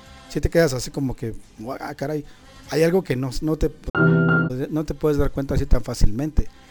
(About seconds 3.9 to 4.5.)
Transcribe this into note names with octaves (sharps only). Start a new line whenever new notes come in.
E2 C3 E3 F6
F6